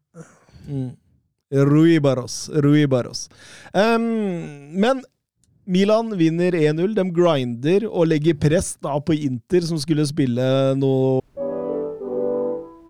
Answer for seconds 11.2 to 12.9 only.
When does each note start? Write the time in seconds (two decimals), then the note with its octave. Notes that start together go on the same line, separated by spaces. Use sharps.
11.37 G2 E3 B3 D4 G4 C#5
11.69 A4
12.00 D2 D3 G3 B3 G4
12.08 F#4
12.17 G4
12.33 E4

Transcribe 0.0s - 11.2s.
Mm. Rui Barros. Rui Barros. Um, men Milan vinner 1-0. De grinder og legger press da på Inter, som skulle spille no,